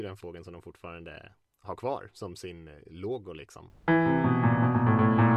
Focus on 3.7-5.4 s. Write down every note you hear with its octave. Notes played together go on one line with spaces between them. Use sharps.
E3
C3
B2
A#2
B2
A#2
A2
A2
A#2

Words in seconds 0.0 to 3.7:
den fågeln som de fortfarande har kvar som sin eh, logo liksom.